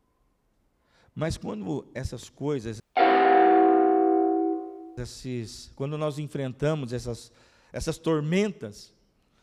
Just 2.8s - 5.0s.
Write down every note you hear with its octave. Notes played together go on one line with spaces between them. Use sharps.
E4 G4 B4 C#5 F5 F#5